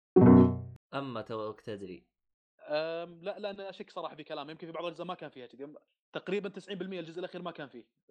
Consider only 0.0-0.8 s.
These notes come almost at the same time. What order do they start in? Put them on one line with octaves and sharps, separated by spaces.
F#3 B2 F#2